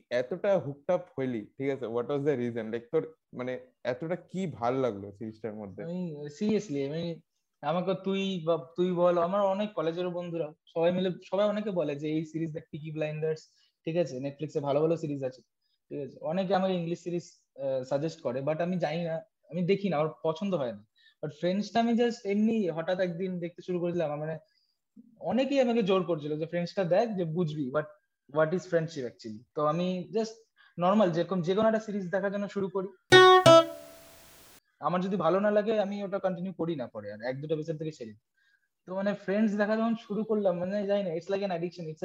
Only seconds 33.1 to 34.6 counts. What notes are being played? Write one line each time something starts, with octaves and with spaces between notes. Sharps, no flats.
F#4
E4